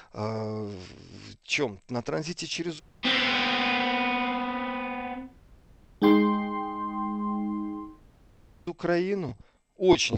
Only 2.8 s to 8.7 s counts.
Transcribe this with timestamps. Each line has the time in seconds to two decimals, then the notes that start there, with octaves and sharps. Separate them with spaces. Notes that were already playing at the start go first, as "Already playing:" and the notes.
3.04 B3 C4
6.02 G#3 D#4 G5 C6